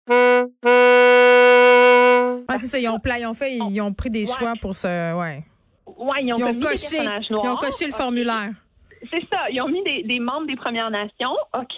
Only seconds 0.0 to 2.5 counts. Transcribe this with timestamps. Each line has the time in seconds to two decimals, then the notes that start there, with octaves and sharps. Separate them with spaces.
0.10 B3
0.66 B3